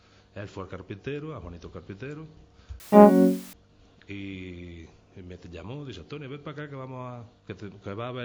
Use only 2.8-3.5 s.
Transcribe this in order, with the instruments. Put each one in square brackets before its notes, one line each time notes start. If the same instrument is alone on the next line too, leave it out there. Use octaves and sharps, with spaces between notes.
[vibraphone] F#3 A#3 C#4 F#4 C#5 [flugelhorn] G#3